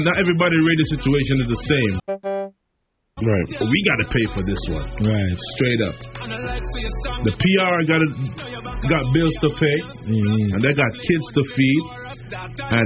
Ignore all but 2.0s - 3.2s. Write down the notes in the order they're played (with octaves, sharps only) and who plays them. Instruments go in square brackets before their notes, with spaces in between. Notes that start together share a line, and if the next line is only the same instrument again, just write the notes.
[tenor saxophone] G3
G3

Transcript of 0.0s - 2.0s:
not everybody radio situation is the same.